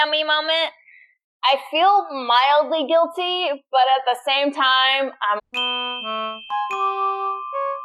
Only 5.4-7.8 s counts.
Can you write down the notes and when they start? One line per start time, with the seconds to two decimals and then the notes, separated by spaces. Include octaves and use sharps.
5.54 B3 D#7 E7 G7
6.03 A3
6.50 G#5 C6
6.71 G4 D6 D#7
7.53 C#5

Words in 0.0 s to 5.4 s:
yummy moment, I feel mildly guilty, but at the same time, I'm